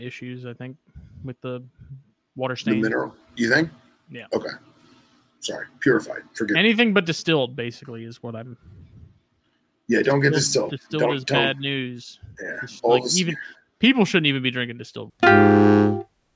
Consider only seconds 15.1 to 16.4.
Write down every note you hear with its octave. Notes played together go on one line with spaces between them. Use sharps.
G#2 F4 G4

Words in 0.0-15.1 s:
of issues, I think, with the water the stain. mineral. You think? Yeah. Okay. Sorry, purified. Forget. Anything but distilled, basically, is what I'm. yeah, don't get distilled. Distilled Don't- is don't- bad news. Yeah. Like this- even people shouldn't even be drinking distilled